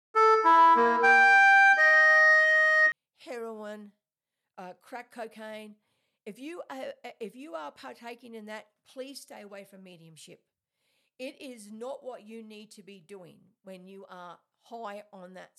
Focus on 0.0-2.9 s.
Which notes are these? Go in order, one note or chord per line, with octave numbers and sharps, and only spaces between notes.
A4
E4
A#3
G5
D#5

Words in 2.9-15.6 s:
heroin, uh, crack cocaine, if you are, if you are partaking in that, please stay away from mediumship. It is not what you need to be doing when you are high on that